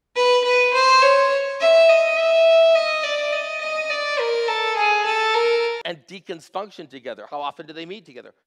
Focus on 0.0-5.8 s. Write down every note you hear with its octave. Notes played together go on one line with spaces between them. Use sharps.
B4
B4
C5
C#5
E5
D#5
E5
D#5
D5
D#5
D#5
D5
A#4
A4
G#4
A4
A#4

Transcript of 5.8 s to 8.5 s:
and deacons function together? How often do they meet together?